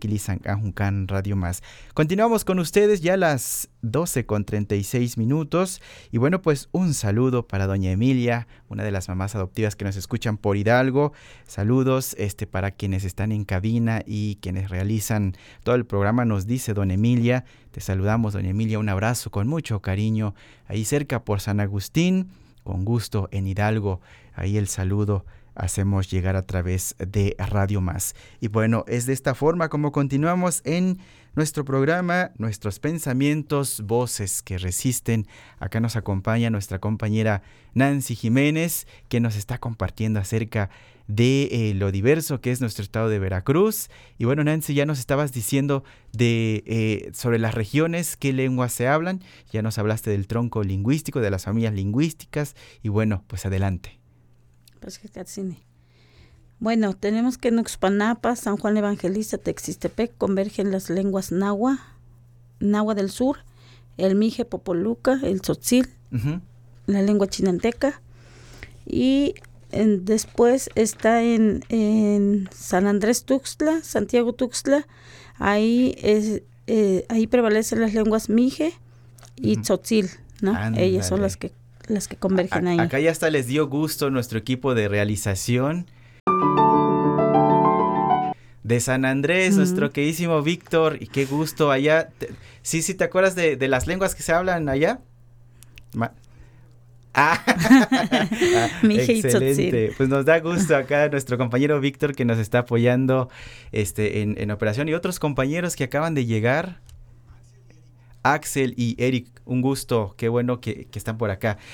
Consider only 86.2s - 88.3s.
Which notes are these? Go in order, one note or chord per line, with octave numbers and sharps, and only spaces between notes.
F#3 D6
D3 B5
A3 A5
D3
F#3
D3
A3 E5
D3 G5
F#3 A5
D3 C6
A3 B5
D3 A5
F#3 F#5